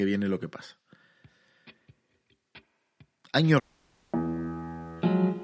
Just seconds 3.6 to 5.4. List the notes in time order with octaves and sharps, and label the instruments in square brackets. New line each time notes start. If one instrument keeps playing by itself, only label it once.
[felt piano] E2
[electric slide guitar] F3 F#3 [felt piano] G#3